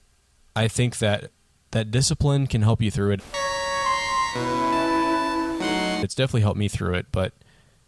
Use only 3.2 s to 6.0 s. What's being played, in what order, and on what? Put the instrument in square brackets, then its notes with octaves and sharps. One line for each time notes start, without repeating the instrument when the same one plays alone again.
[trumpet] C#5 [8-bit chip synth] A#5 C#6 B6
[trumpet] C6
[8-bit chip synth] B2 [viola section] C#4 E4 [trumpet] B4
[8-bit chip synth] A5
[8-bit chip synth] F#3 F#5 C6 [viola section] A3 D#4